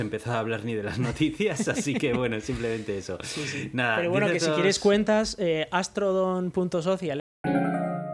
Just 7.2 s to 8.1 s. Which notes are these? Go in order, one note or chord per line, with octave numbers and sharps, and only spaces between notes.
D3 F3 G#3 C#4 F#5 G#5
F5 G5
E5 F#5
D#5 F5